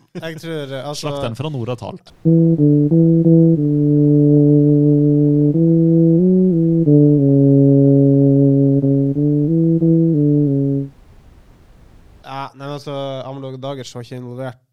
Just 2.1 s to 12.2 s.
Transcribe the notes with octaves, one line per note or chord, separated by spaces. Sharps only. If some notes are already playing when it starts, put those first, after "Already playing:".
E3
D3
E3
E3
D3
E3
F#3
E3
D3
C#3
C#3
D3
E3
E3
D3
C#3